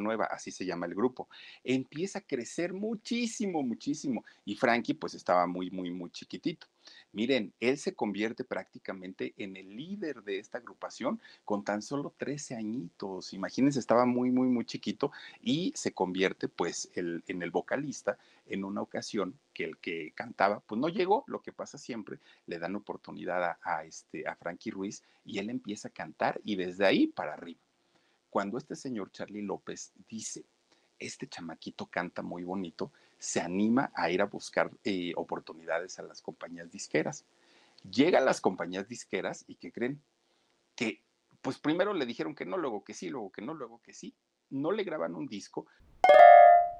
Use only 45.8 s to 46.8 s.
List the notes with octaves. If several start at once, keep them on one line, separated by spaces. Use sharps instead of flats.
F#5
D5
D#5
F5